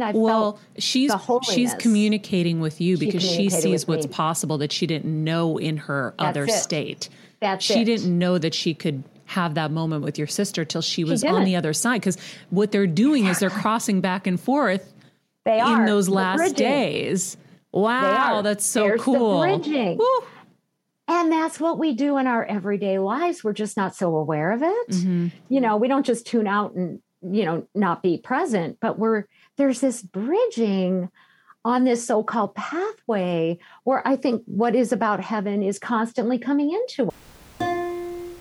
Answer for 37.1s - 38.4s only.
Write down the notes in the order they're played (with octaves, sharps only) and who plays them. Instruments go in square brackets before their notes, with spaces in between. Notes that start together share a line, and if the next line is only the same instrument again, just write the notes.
[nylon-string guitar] F4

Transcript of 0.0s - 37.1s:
I well, she's she's communicating with you because she, sees what's me. possible that she didn't know in her That's other it. state. That's she it. didn't know that she could have that moment with your sister till she was she on the other side. Because what they're doing is they're crossing back and forth. They are in those last days. Wow, that's so There's cool. The bridging. Woo. And that's what we do in our everyday lives. We're just not so aware of it. Mm-hmm. You know, we don't just tune out and you know not be present but we're there's this bridging on this so-called pathway where i think what is about heaven is constantly coming into